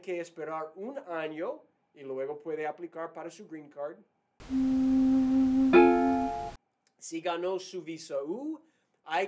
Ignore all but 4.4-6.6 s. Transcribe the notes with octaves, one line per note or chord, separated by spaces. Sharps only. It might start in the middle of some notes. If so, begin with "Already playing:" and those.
C4
F4 A4 G#5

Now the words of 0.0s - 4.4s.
que esperar un año y luego puede aplicar para su green card.